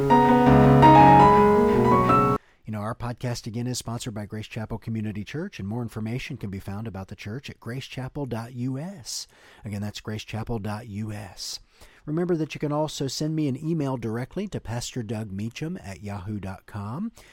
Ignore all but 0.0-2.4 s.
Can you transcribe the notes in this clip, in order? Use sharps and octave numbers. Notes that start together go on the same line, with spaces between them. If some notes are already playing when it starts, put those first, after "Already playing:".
Already playing: C#3
B3 A#5
B3
C#2
C#2
D#4 A#5
G#5
F#2
A#5
G#3 B5
G#3
A#3
B2
B5
F#3 C#6
C#3 E6